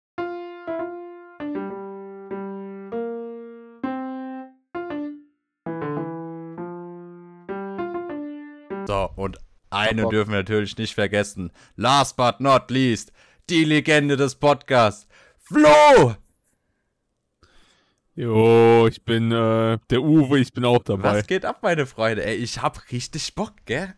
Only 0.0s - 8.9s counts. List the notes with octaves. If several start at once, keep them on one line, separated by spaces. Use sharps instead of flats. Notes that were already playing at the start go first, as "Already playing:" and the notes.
F4
E4
F4
D4
G3
G3
G3
A#3
C4
F4
D4
E3
D3
E3
F3
G3
F4
F4
D4
G3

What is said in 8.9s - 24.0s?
So, und eine dürfen wir natürlich nicht vergessen. Last but not least, die Legende des Podcasts, Flo! Jo, ich bin äh, der Uwe, ich bin auch dabei. Was geht ab, meine Freunde? Ey, ich hab richtig Bock, gell?